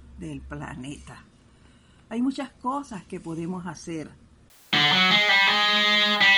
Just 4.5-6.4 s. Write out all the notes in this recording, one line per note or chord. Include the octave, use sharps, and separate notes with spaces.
D3
F#3
G#3
G3
G#3
G3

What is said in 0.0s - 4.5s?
del planeta. Hay muchas cosas que podemos hacer